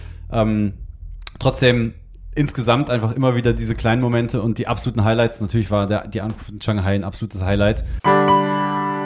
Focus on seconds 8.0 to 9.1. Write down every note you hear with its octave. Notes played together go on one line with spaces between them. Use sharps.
D3 G3 D4 B5
B5